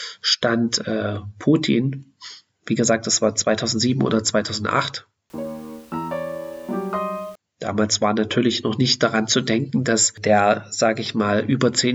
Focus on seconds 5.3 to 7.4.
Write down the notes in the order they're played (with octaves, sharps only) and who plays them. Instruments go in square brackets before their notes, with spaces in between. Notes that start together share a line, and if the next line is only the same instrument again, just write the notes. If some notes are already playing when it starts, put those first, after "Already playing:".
[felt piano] D#2 C#5
[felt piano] E2 [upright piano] A#5 E6
[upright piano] C#5 D5
[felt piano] F#3 G3 G4
[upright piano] D#5 C6 D#6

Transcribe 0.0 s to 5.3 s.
stand äh, Putin. Wie gesagt, das war 2007 oder 2008.